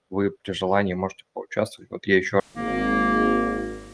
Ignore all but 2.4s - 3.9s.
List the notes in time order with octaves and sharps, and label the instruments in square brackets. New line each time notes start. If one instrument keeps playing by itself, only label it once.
[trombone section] G#1 [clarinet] A#3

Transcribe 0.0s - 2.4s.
вы при желании можете поучаствовать. Вот я еще